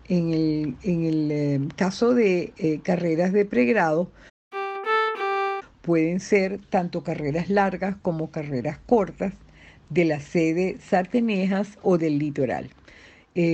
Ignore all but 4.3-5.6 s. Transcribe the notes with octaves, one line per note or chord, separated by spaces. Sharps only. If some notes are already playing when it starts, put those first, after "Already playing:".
G4
A4
G4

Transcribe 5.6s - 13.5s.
pueden ser tanto carreras largas como carreras cortas de la sede Sartenejas o del litoral.